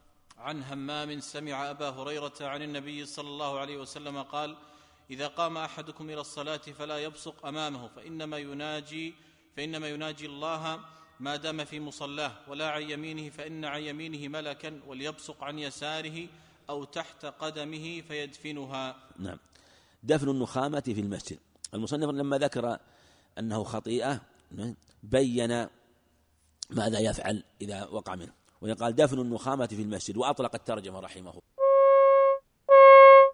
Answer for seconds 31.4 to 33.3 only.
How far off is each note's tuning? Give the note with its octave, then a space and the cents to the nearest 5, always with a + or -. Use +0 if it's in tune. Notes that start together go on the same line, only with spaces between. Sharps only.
C#5 -30
C#5 -35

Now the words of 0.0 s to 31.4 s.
عن همام سمع أبا هريرة عن النبي صلى الله عليه وسلم قال إذا قام أحدكم إلى الصلاة فلا يبصق أمامه فإنما يناجي فإنما يناجي الله ما دام في مصلاه ولا عن يمينه فإن عن يمينه ملكا وليبصق عن يساره أو تحت قدمه فيدفنها. نعم. دفن النخامة في المسجد. المصنف لما ذكر أنه خطيئة بين ماذا يفعل إذا وقع منه. ويقال دفن النخامة في المسجد وأطلق الترجمة رحمه